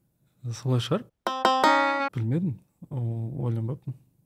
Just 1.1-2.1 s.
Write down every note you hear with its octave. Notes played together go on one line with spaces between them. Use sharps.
C4
C4
C#4 D#4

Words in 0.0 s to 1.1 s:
Солай шығар